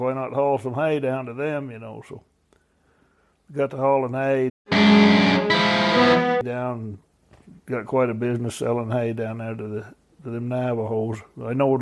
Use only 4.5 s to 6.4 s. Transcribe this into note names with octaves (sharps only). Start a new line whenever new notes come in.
F#2 G#3 D4
F3 E4
B3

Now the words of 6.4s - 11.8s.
down, got quite a business selling hay down there to the to them Navajos. I knowed